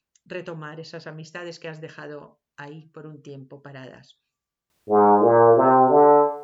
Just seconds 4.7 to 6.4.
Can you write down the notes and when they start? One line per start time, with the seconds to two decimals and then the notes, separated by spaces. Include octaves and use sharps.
4.89 G#2
5.22 A#2
5.56 C3
5.90 D3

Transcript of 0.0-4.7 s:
retomar esas amistades que has dejado ahí por un tiempo paradas.